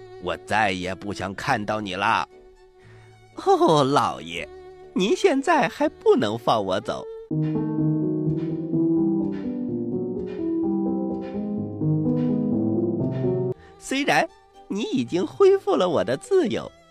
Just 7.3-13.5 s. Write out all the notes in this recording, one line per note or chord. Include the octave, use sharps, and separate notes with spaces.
D#3
A3
D#3
F#3
E3
C4
E3
G3
D4
B3
A#2
F#3
G#4
E4
G3
C4
C4
G#3
G#2
D#3
B3
G#3
A2
F3
C3
F#3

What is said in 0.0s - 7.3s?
我再也不想看到你了，哦，老爷，您现在还不能放我走。